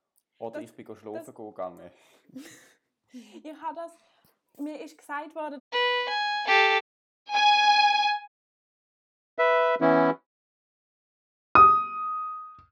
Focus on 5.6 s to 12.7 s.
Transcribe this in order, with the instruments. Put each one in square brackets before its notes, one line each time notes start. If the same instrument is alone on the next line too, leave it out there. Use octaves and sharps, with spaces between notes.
[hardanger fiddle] B4
G#5
G4 A4
[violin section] G#5
[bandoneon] B4 E5
E3 B3 C#4 E4
[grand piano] D#6